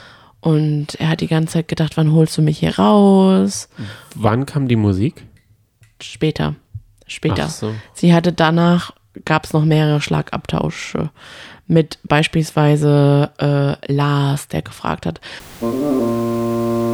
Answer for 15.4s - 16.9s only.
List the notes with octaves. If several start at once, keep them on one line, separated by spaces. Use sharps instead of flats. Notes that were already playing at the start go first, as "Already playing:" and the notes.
A#2
C3
D3
C3
A#2